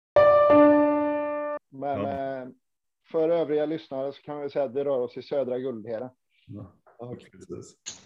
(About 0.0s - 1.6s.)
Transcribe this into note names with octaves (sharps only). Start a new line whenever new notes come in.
D5
D4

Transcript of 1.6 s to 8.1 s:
Men ja. Eh, för övriga lyssnare så kan vi säga att vi rör oss i södra Guldheden. Ja, okay.